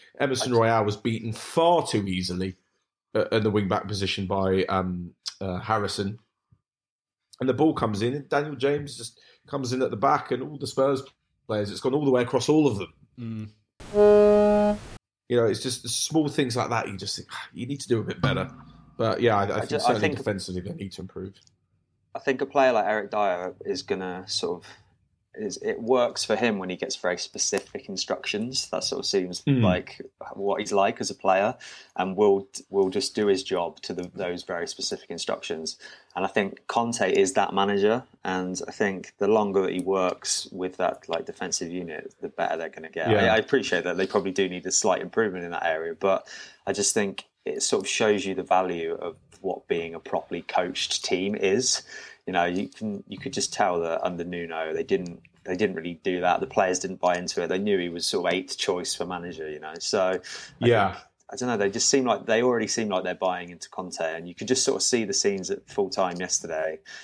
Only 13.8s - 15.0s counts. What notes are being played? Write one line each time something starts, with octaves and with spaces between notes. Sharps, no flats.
G#3